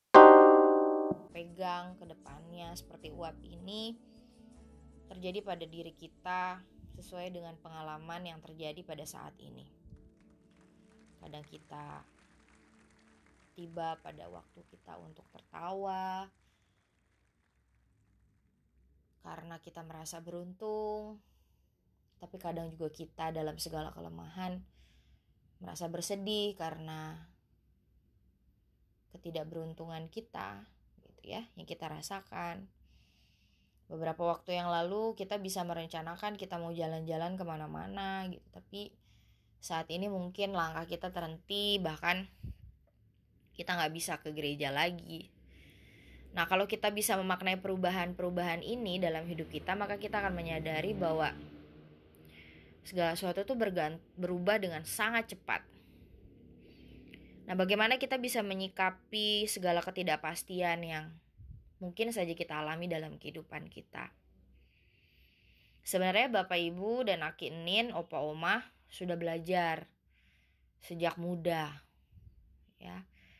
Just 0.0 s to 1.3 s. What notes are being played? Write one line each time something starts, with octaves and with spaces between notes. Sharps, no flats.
D4 D#4 F#4 G4 C5